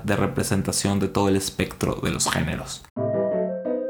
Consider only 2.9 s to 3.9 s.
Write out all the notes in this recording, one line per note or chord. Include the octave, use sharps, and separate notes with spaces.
A2 C3 D#5
E3 G3
F#3 A3
C5
B3 D#4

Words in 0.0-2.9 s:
de representación de todo el espectro de los géneros.